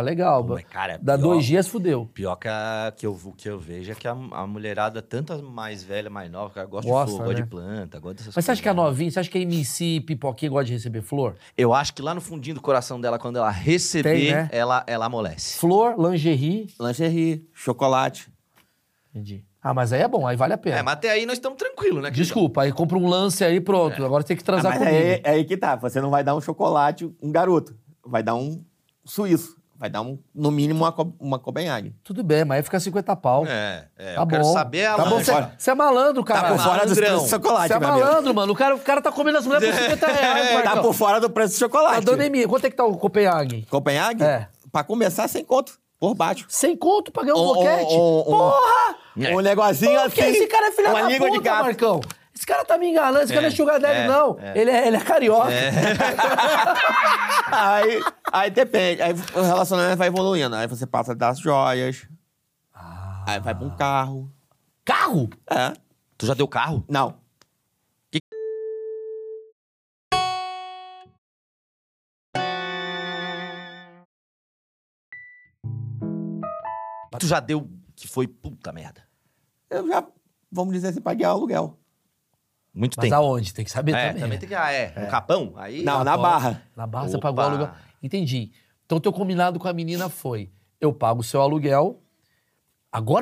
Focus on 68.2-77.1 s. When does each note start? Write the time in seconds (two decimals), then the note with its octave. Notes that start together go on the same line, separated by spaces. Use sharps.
68.32 A4
70.12 F#4
72.35 F3 F#4 F#5 A6
75.12 B6
75.64 A2 C#3
76.02 E3 G#3 E4
76.43 D#5 E5 D#6
76.63 E5 A5 B5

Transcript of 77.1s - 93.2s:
que tu já deu que foi puta merda? Eu já, vamos dizer assim, paguei o aluguel. Muito Mas tempo. aonde? Tem que saber É, também. também né? tem que. Ah, é. No capão? Aí. Não, na barra. Na barra você Opa. pagou o aluguel. Entendi. Então teu combinado com a menina foi: eu pago o seu aluguel. Agora